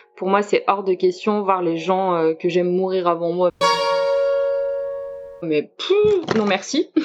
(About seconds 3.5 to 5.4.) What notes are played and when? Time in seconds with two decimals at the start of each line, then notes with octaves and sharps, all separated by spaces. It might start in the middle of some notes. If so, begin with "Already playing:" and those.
3.61 A#4 C#5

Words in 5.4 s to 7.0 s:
mais non merci,